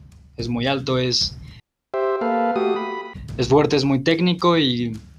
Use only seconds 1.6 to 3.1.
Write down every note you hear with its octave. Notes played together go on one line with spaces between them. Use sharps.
G4 C5 E5
A#3 A4 B4 F5
A3 F#4 G4 D#6
B5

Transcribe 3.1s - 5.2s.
es fuerte, es muy técnico y